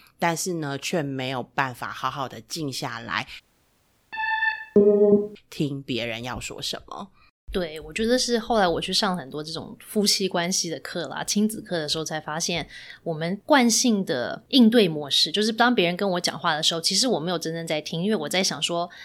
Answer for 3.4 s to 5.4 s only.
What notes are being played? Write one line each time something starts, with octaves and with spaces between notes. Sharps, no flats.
A5
G#3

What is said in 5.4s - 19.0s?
听别人要说什么。对，我觉得是后来我去上很多这种夫妻关系的课啦、亲子课的时候，才发现我们惯性的应对模式，就是当别人跟我讲话的时候，其实我没有真正在听，因为我在想说，